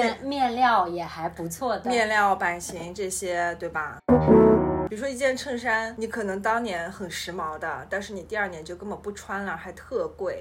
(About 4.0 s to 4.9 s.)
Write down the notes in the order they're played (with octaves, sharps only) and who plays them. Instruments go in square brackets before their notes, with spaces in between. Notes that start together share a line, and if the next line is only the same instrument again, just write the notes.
[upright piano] D#2 [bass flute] B3
[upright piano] D#3 F#3 B3 E4 [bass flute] A3